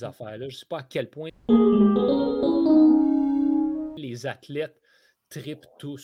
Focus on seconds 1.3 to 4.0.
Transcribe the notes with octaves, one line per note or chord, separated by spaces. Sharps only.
A#3 G#4
G4
G#3
G4
B3 G#4
C#4 A#4
B3
G#4
C#4 E4
D#4
B3
C#4
D#4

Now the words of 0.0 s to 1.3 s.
mm-hmm. affaires-là. Je ne sais pas à quel point